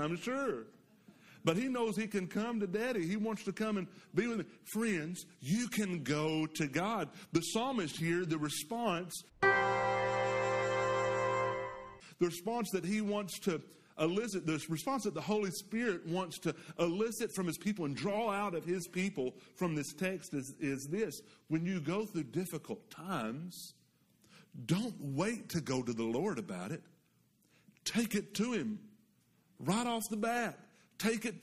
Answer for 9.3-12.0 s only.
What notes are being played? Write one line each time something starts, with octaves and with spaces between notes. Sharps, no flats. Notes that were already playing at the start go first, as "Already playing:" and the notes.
A#2 G3 G4 C5 B5 C6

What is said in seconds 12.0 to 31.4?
the response that he wants to elicit, the response that the Holy Spirit wants to elicit from his people and draw out of his people from this text is, is this. When you go through difficult times, don't wait to go to the Lord about it. Take it to him right off the bat. Take it